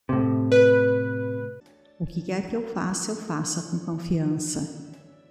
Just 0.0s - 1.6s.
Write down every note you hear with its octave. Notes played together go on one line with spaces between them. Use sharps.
A2 C3
B4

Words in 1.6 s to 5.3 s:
O que quer que eu faça, eu faça com confiança.